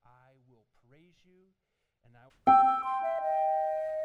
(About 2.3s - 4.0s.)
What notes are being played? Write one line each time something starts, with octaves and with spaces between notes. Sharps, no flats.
G5 E6
E6
C6
E5
D#5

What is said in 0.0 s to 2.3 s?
I will praise you and I